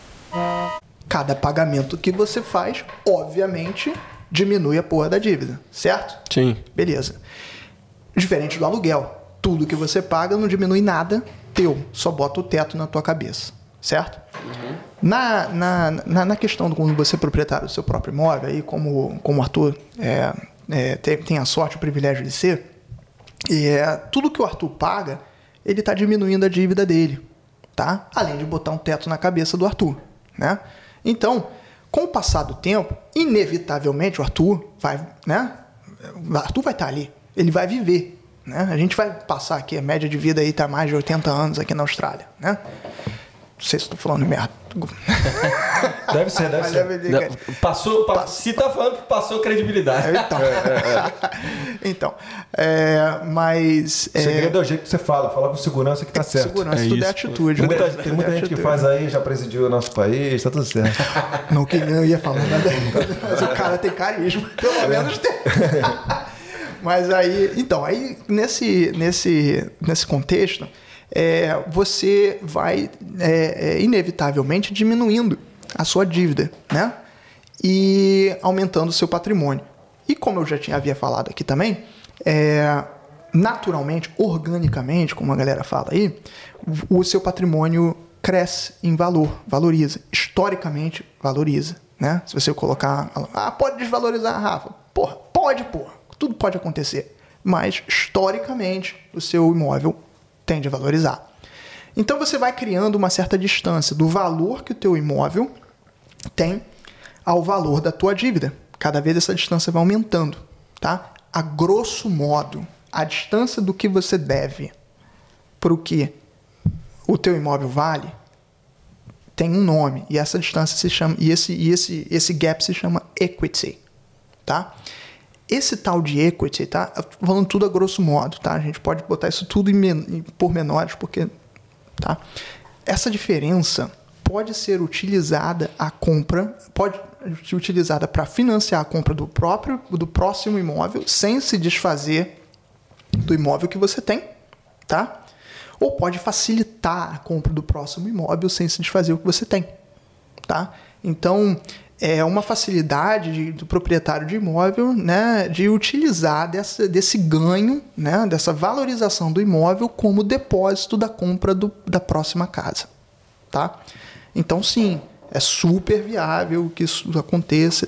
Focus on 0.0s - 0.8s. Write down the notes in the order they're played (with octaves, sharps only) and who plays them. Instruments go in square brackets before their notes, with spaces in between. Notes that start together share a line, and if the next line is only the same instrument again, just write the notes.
[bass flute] F3 [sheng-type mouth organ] D#5 A#5 B5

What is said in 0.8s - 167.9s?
cada pagamento que você faz, obviamente, diminui a porra da dívida, certo? Sim. Beleza. Diferente do aluguel. Tudo que você paga não diminui nada teu, só bota o teto na tua cabeça, certo? Na, na, na, na questão do quando você é proprietário do seu próprio imóvel, aí como, como o Arthur é, é, tem, tem a sorte, o privilégio de ser, e é, tudo que o Arthur paga, ele está diminuindo a dívida dele, tá? Além de botar um teto na cabeça do Arthur, né? Então, com o passar do tempo, inevitavelmente o Arthur vai, né? O Arthur vai estar ali, ele vai viver, né? A gente vai passar aqui, a média de vida aí tá mais de 80 anos aqui na Austrália, né? Não sei se estou falando merda. Deve ser, deve ser. deve- Passou, pa- se tá falando, passou credibilidade. Então, então é, mas O é, segredo é o jeito que você fala. Fala com segurança que tá certo. segurança, É tudo é isso. atitude. Tem muita, né? tem muita é gente que atitude. faz aí, já presidiu o nosso país, tá tudo certo. Não que eu ia falar nada, mas o cara tem carisma, pelo menos tem. Mas aí, então, aí nesse, nesse, nesse contexto, é, você vai é, é, inevitavelmente diminuindo a sua dívida, né? E aumentando o seu patrimônio. E como eu já tinha, havia falado aqui também, é, naturalmente, organicamente, como a galera fala aí, o seu patrimônio cresce em valor, valoriza. Historicamente, valoriza. Né? Se você colocar. Ah, pode desvalorizar, Rafa. Porra, pode, porra. Tudo pode acontecer. Mas, historicamente, o seu imóvel tende a valorizar. Então você vai criando uma certa distância do valor que o teu imóvel tem ao valor da tua dívida. Cada vez essa distância vai aumentando, tá? A grosso modo, a distância do que você deve para o que o teu imóvel vale tem um nome e essa distância se chama e esse e esse esse gap se chama equity, tá? Esse tal de equity, tá? Falando tudo a grosso modo, tá? A gente pode botar isso tudo em, men em pormenores porque tá? Essa diferença pode ser utilizada a compra, pode ser utilizada para financiar a compra do próprio do próximo imóvel sem se desfazer do imóvel que você tem, tá? Ou pode facilitar a compra do próximo imóvel sem se desfazer o que você tem, tá? Então, é uma facilidade de- do proprietário de imóvel, né, de utilizar dessa, desse ganho, né, dessa valorização do imóvel como depósito da compra do- da próxima casa, tá? Então, sim, é super viável que isso aconteça e